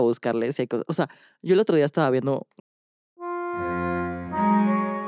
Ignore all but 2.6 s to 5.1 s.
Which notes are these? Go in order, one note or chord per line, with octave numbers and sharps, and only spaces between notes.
F4
F2
F#3 G#3 D#4
C#5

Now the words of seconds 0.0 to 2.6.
buscarle, sí hay cosas. O sea, yo el otro día estaba viendo